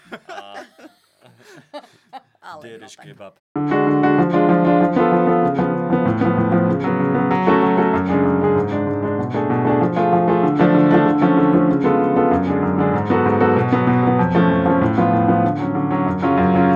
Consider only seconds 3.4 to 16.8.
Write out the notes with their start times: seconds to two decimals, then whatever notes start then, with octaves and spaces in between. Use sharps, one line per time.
3.56 D3
3.71 G#3 D4 F#4
3.87 D3
4.02 G#3 D4 F#4
4.18 F3
4.33 G#3 D4 F4
4.49 F3
4.65 G#3 D4 F4
4.81 F3
4.96 B3 F4 A4
5.12 F3
5.27 B3 F4 A4
5.43 C#3
5.58 F3 B3
5.74 C#3
5.90 F3 B3
6.05 A2
6.21 F3 B3
6.37 A2
6.52 F3 B3
6.68 C#3
6.84 F#3 B3
7.00 C#3
7.15 F#3 B3
7.31 F#3
7.47 A3 C#4 F#4 A4
7.62 F#3
7.77 A3 C#4 F#4 A4
7.93 F#2
8.09 C#3 G#3 D4 G#4
8.25 F#2
8.41 C#3 G#3 D4 G#4
8.56 G#2
8.72 G#3 D4
8.87 G#2
9.03 G#3 D4
9.19 B2
9.34 A3 D4 G#4
9.50 B2
9.65 A3 D4 G#4
9.81 F3
9.96 A3 F4 G#4
10.13 F3
10.28 A3 F4 G#4
10.43 D3
10.59 F3 A3 D4
10.75 D3
10.91 F3 A3 D4
11.06 D3
11.21 F3 A3 C#4
11.37 D3
11.53 F3 A3 C#4
11.69 C#3
11.84 G#3 B3 F4 A4
12.00 C#3
12.15 G#3 B3 F4 A4
12.31 F#2
12.47 D3 G#3 D4 G#4
12.62 F#2
12.78 D3 G#3 D4 G#4
12.94 G#2
13.10 F#3 B3 F#4 A4
13.26 G#2
13.40 F#3 B3 F#4 A4
13.56 B2
13.72 F#3 B3
13.87 B2
14.03 F#3 B3
14.19 F2
14.35 F3 A3 C#4
14.50 F2
14.66 F3 A3 C#4
14.81 A2
14.97 F3 B3 F4
15.13 A2
15.28 F3 B3 F4
15.44 D3
15.59 F#3 C#4
15.75 D3
15.91 F#3 C#4
16.06 F#2
16.22 C#3 F#3 C#4 F4
16.37 F#2
16.54 C#3 F#3 C#4 F4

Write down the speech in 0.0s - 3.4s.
A... Ale no Dereš tak.